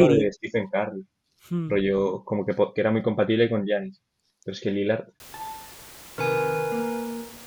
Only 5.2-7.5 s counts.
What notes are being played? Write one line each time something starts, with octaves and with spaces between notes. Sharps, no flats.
A5
C3 D#3 A#4 B4 G#5
A#3